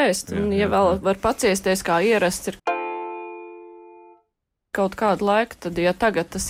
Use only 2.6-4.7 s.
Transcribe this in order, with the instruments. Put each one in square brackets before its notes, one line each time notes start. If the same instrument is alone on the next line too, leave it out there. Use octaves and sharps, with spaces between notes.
[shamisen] D#4 C5 F5 [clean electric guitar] F4 A4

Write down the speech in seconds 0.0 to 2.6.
ēst, un ja vēl var paciesties, kā ierasts ir